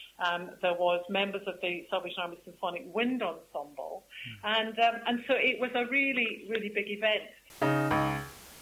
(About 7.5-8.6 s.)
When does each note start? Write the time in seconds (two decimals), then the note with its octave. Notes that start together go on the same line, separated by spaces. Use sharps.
7.62 C#3 D#4
7.91 C#2 D#4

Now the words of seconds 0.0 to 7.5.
Um, there was members of the Salvation Army Symphonic Wind Ensemble, mm. and um, and so it was a really really big event.